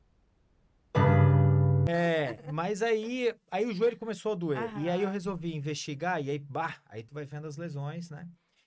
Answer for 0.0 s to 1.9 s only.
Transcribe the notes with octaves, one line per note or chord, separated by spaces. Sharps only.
G2 C#3 D4 B4